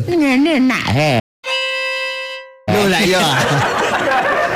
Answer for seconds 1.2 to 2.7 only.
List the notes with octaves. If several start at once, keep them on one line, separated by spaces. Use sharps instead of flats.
C5 B5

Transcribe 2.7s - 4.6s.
Lho lah iya.